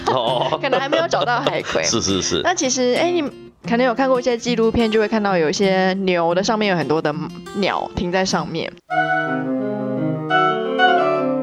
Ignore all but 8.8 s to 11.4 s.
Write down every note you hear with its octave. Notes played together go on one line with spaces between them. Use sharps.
D#3 E5 F#5
D#3
C3
C3
G#3
C3
D#3
D#3
F#3 E5 F#5
A3
C4
F#3 F#5
F5
D3 D5 E5
C4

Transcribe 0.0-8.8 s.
哦。可能还没有找到海葵。是是是。那其实，哎，你可能有看过一些纪录片，就会看到有一些牛的上面有很多的鸟停在上面。